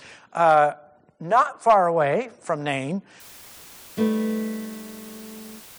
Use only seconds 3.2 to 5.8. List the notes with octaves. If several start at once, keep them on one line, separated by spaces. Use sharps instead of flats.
G3 A3 D#4 B4